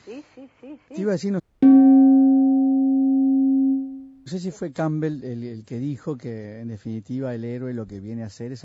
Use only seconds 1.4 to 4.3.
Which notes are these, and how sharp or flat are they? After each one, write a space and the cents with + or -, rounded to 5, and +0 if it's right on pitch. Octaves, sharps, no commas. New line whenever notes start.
C4 +45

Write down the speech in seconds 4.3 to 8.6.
sé si fue Campbell el, el que dijo que en definitiva el héroe lo que viene a hacer es